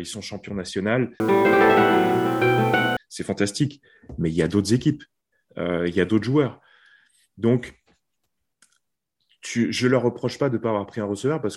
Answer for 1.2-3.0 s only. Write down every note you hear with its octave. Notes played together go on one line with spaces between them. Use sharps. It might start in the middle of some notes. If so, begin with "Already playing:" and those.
Already playing: A2 B3
G3
A2 C5
G4
B3 A4
E5
A2 F#5
F#3
B2
C4
B2 G5
A3
C4 F#5